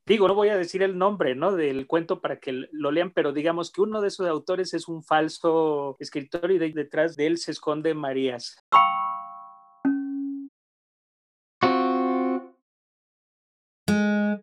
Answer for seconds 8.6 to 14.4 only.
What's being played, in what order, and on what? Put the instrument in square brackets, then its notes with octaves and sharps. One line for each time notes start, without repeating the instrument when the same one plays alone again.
[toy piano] F5 G5 B5 C#6 E6
C#4
[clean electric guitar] C4 F4 F#4
[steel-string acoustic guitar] G#3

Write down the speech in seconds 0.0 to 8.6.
Digo, no voy a decir el nombre, ¿no? Del cuento para que lo lean, pero digamos que uno de esos autores es un falso escritor y de, detrás de él se esconde Marías.